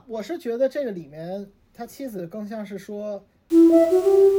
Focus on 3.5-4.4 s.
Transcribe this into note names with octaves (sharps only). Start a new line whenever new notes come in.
E4
E5
F#4
G4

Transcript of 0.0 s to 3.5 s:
我是觉得这个里面他妻子更像是说，